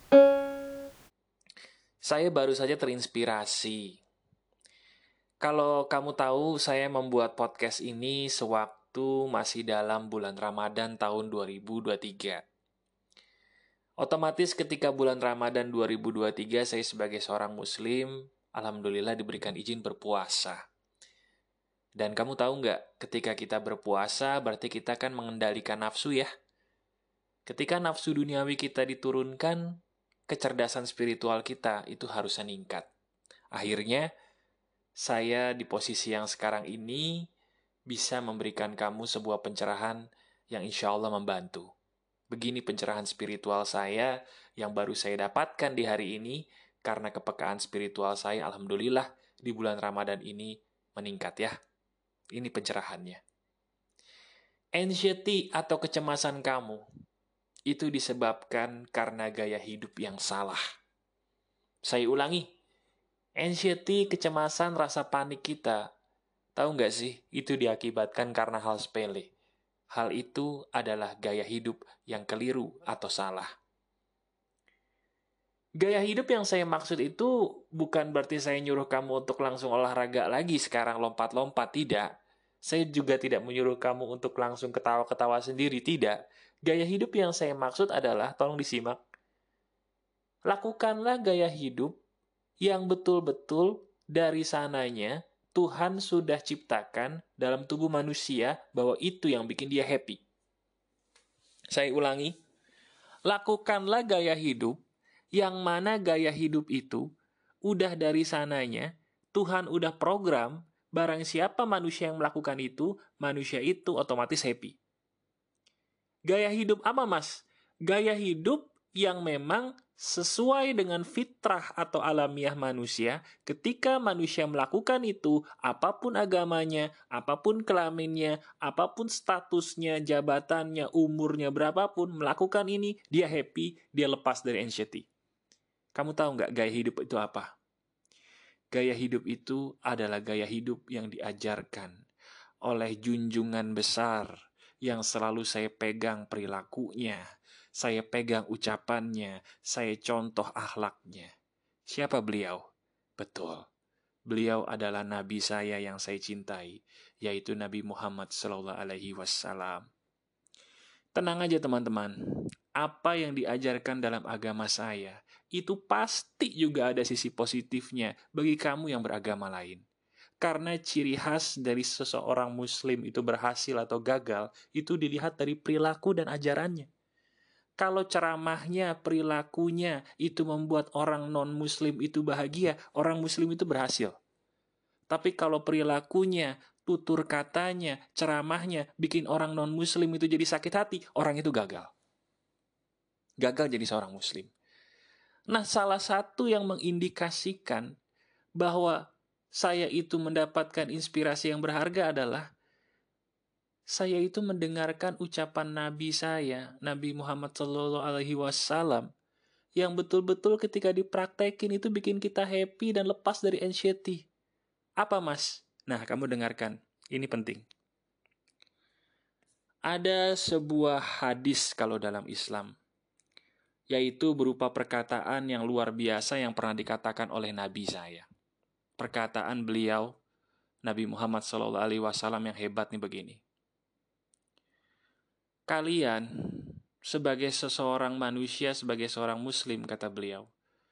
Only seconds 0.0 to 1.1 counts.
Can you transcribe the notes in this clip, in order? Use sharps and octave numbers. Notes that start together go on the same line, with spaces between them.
C#4